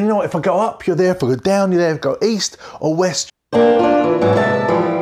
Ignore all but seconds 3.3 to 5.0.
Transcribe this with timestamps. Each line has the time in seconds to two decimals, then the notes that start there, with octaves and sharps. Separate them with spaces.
3.53 A#3 D4 G4 C5
3.79 D4 F4
4.04 E3
4.21 G#2 E3 F#3
4.35 C3 G#3 E5 A5
4.68 E3 F3 G3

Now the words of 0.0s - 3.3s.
you know what, if I go up, you're there. If I go down, you're there. If I go east or west,